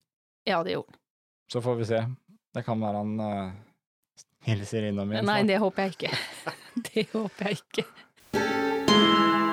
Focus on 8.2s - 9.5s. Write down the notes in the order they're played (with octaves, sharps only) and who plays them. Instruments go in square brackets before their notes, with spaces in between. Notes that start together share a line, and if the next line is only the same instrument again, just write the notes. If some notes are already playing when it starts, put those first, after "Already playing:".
[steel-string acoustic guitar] C#4 G4 A4
[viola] E3 [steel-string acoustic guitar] G#3 [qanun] C6